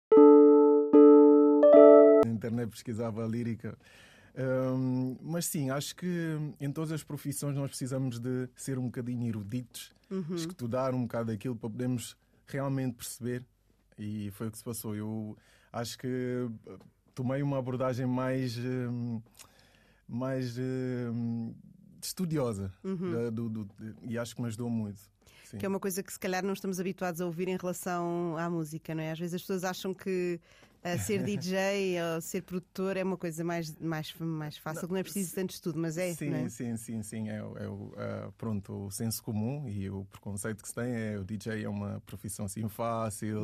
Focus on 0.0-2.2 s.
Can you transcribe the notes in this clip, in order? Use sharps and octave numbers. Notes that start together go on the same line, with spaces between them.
A4
D4
D4 A4
D5
D4 A4 E5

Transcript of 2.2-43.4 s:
na internet pesquisava a lírica. Um, mas sim, acho que em todas as profissões nós precisamos de ser um bocadinho eruditos, uhum. estudar um bocado aquilo para podermos realmente perceber. E foi o que se passou. Eu acho que tomei uma abordagem mais. mais estudiosa uhum. do, do, e acho que me ajudou muito. Sim. Que é uma coisa que se calhar não estamos habituados a ouvir em relação à música, não é? Às vezes as pessoas acham que uh, ser DJ ou ser produtor é uma coisa mais, mais, mais fácil, não, que não é preciso tanto estudo, mas é. Sim, é? sim, sim, sim. É, é o, uh, pronto, o senso comum e o preconceito que se tem é o DJ é uma profissão assim fácil.